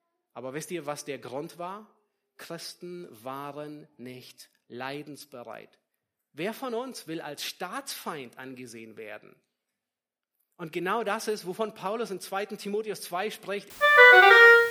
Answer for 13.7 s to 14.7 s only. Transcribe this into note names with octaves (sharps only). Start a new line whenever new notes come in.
D5
B4
F#4
G4
A#4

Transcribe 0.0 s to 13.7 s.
Aber wisst ihr, was der Grund war? Christen waren nicht leidensbereit. Wer von uns will als Staatsfeind angesehen werden? Und genau das ist, wovon Paulus in 2. Timotheus 2 spricht.